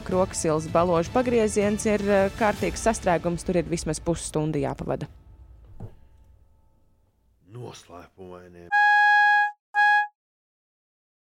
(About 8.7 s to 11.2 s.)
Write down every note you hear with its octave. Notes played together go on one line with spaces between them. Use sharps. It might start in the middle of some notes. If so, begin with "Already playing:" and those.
G#5
G#5